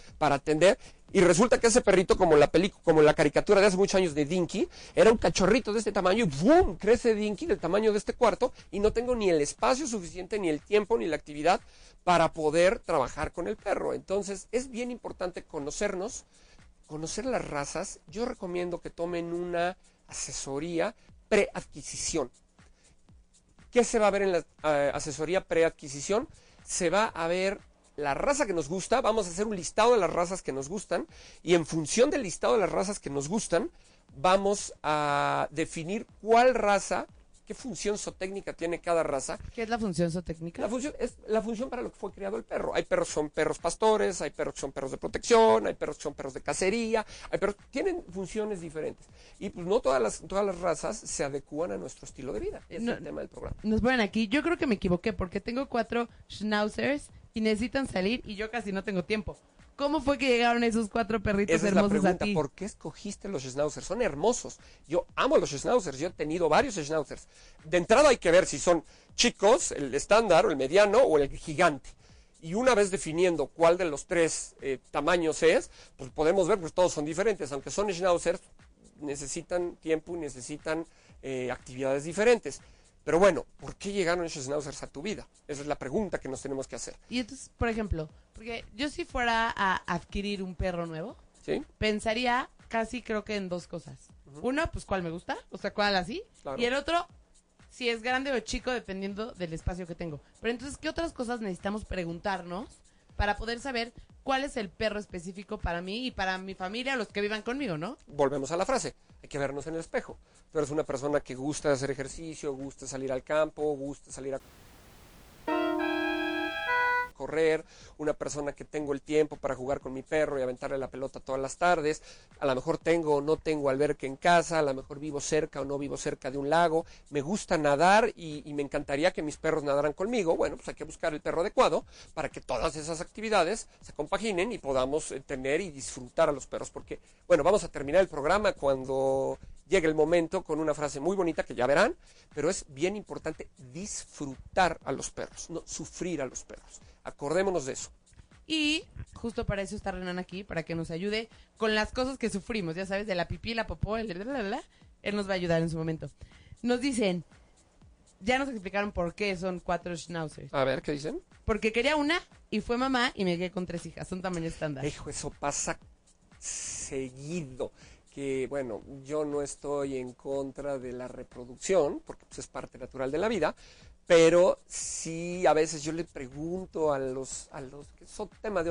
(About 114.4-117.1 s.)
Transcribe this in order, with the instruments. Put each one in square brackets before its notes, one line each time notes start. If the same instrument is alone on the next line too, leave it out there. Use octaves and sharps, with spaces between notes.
[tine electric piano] D#4 F4 [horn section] A#4 E5
[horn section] E5 G5 G#5
[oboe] B4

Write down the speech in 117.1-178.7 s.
correr, una persona que tengo el tiempo para jugar con mi perro y aventarle la pelota todas las tardes, a lo mejor tengo o no tengo albergue en casa, a lo mejor vivo cerca o no vivo cerca de un lago, me gusta nadar y, y me encantaría que mis perros nadaran conmigo, bueno, pues hay que buscar el perro adecuado para que todas esas actividades se compaginen y podamos eh, tener y disfrutar a los perros, porque, bueno, vamos a terminar el programa cuando llegue el momento con una frase muy bonita que ya verán, pero es bien importante disfrutar a los perros, no sufrir a los perros. Acordémonos de eso. Y justo para eso está Renan aquí, para que nos ayude con las cosas que sufrimos, ya sabes, de la pipí, la popó, el bla, bla. Él nos va a ayudar en su momento. Nos dicen, ya nos explicaron por qué son cuatro schnauzers. A ver, ¿qué dicen? Porque quería una y fue mamá y me quedé con tres hijas, son tamaño estándar. Hijo, eso pasa seguido. Que bueno, yo no estoy en contra de la reproducción, porque pues, es parte natural de la vida, pero sí a veces yo le pregunto a los, a los, que son tema de